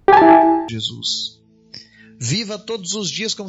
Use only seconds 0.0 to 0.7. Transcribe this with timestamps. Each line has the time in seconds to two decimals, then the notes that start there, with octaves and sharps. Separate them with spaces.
0.08 G4
0.13 G#5
0.17 A5
0.22 E4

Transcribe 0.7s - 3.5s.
Jesus. Viva todos os dias como